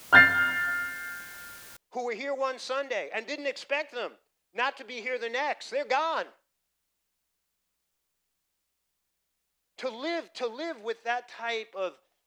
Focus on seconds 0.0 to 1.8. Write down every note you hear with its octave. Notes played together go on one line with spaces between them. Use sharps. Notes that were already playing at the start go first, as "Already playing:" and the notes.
F6 G6 A6 C7